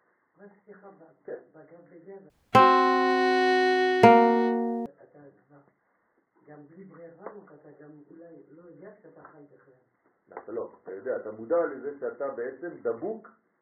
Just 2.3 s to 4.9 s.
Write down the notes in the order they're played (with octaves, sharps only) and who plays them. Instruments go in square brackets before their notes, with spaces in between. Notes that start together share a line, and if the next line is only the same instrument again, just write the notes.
[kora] C4 [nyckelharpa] F#4
[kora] A#3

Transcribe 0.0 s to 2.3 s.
רק סליחה, כן. גם בזה